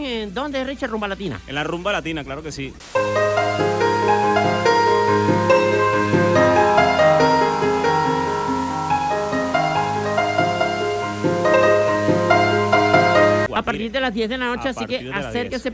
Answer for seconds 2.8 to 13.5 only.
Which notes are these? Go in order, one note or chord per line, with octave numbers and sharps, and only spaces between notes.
G#2 C5
G#3 D#5
G#2 F5
F3 G#4
G#2 A#4
G#3
G#5
G#2
F5
F3
G#2 A#4
G#3
G#2
F3
G#2 C5
G#3
G#2
F3
F2 D#5
G#3 G#5
F2 F5
D#3 D#5
F2 A#4
G#3 G#4
F2 G#4
D#3 A#4
F2
G#3
F2
D#3
F2 G#5
G#3 D#5
F2 D#5
D#3 F5
G#2 G#5
G#3
D#5
G#2 F5
F3 F5
G#2 F5
G#3
G#2
F3
G#2 D#5
C5
G#3 D#5
G#2
F3
G#2 F5
G#3
G#2 F5
F3 F5
G#2 D#5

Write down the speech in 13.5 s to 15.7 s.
A partir de las 10 de la noche, A así que acérquese 10.